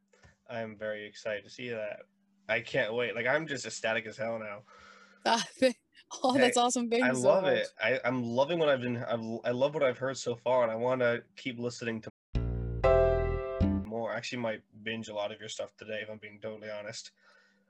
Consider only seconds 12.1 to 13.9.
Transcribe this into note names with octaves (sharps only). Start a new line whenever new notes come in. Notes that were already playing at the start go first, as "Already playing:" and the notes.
A#1
E1 G4 C5 E5
F2 G3 D4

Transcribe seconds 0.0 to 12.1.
I am very excited to see that. I can't wait. Like, I'm just ecstatic as hell now. oh, Hey, that's awesome! Thank I so love much. it. I, I'm loving what I've been. I've, I love what I've heard so far, and I want to keep listening to